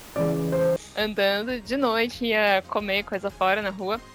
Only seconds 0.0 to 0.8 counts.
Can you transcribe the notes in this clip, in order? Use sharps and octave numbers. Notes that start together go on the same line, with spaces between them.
C#3 E3 G#3 D5
C5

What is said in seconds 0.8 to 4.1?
andando de noite, ia comer coisa fora na rua.